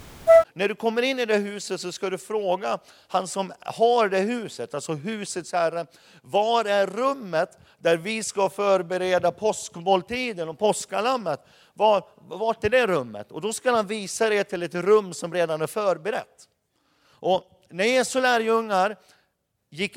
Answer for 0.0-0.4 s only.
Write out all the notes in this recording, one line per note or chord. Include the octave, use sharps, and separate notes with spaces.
E5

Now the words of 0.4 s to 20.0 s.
när du kommer in i det huset så ska du fråga han som har det huset, alltså husets herre, var är rummet där vi ska förbereda påskmåltiden och påskalammet? Var, vart är det rummet? Och då ska han visa dig till ett rum som redan är förberett. Och när Jesu lärjungar gick